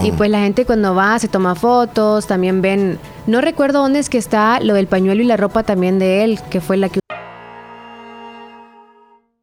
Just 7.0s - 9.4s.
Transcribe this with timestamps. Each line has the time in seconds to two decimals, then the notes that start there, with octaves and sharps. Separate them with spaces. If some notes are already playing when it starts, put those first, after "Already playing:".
7.10 A#1 A#3 G#4 D#5 F5 A#5